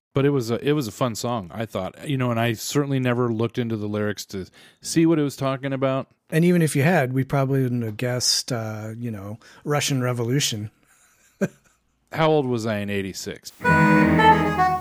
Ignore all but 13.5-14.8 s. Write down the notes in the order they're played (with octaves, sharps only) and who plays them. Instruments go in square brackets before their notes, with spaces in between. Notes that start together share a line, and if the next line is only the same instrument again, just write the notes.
[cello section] E2 D#3 G#3 [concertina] B4
[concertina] A4
G#4
G#4
F#4